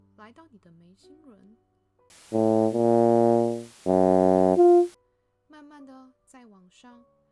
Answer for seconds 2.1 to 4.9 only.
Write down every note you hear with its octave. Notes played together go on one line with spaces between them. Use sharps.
A2
A#2
F#2
F4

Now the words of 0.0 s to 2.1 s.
来到你的眉心轮，